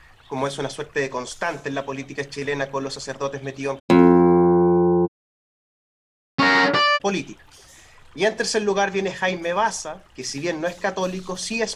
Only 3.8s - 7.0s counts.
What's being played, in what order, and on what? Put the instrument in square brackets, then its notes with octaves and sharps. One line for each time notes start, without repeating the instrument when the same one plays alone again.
[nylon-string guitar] F2
[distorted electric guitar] C#4 A#4
D5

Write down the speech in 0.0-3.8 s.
como es una suerte de constante en la política chilena con los sacerdotes metidos en